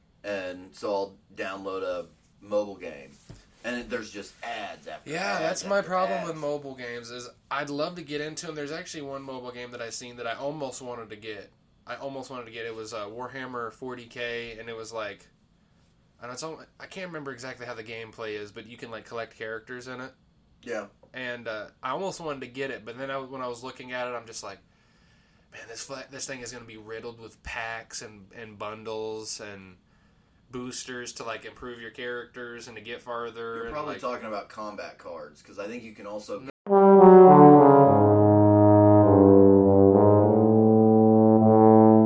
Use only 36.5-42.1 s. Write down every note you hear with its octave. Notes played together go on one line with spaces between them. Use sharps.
G3
F#3
D3
C#3
G#2
G2
G2
G#2
A2
A2